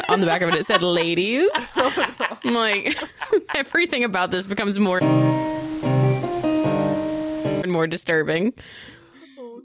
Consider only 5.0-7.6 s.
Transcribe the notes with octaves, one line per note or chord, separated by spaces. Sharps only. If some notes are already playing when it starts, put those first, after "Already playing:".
C3 D#3 G3 D#4
C3 D#3 G3
G4
F4
D#4
G2 D3 G3
D3 G3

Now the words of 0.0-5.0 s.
on the back of it. It said "ladies." I'm like, everything about this becomes more